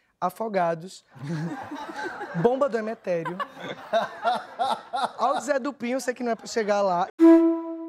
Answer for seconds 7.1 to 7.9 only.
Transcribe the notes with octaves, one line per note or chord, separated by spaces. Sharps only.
E4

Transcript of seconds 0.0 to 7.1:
Afogados, Bomba do Emetério, Alto Zé do Pinho, sei que não é pra chegar lá.